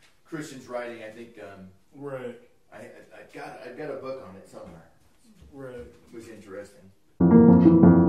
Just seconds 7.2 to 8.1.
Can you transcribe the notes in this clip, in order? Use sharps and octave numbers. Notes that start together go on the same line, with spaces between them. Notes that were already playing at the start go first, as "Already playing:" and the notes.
Already playing: F2 E3
A#3
F2
E3
F2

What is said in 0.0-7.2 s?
Christians' writing. I think um, right, I, I, I got I've got a book on it somewhere. Right. It was interesting.